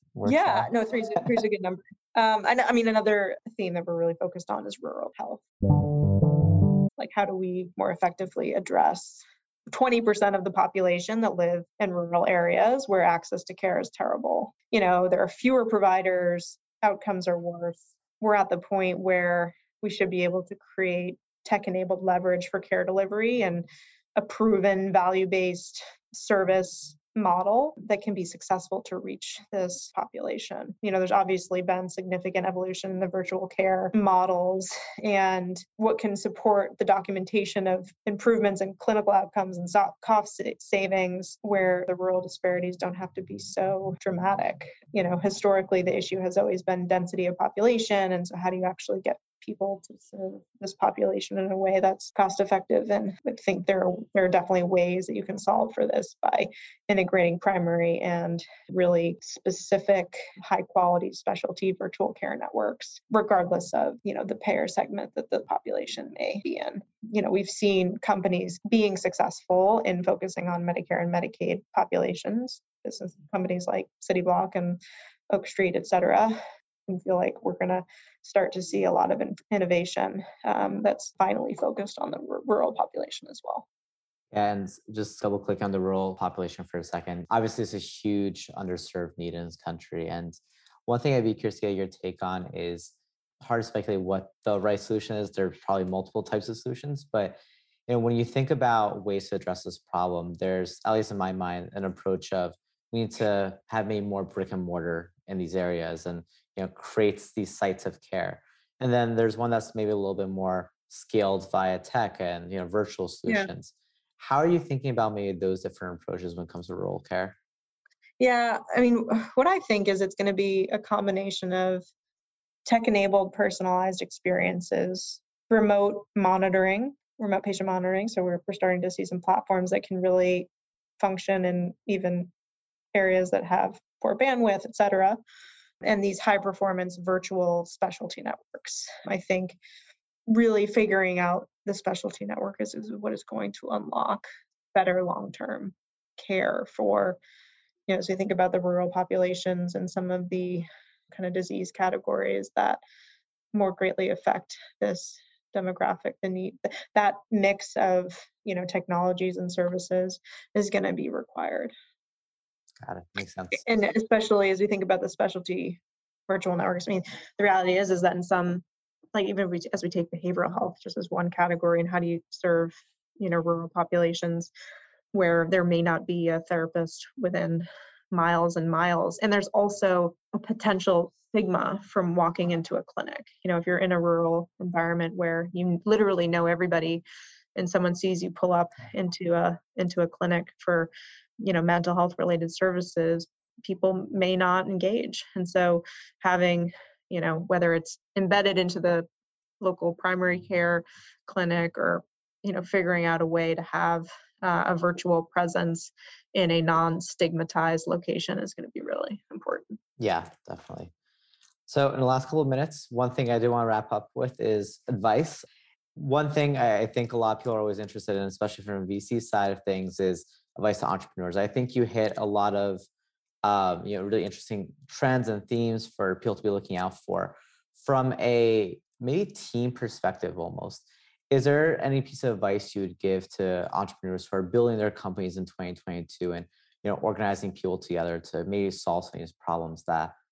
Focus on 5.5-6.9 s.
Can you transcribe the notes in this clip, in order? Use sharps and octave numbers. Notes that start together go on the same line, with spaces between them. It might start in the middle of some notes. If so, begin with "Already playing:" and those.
G2
D3
D3
G2
D3 E3
G2
D3 G3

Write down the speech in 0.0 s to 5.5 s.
Yeah, out. no, three is three is a good number. Um, I, I mean, another theme that we're really focused on is rural health.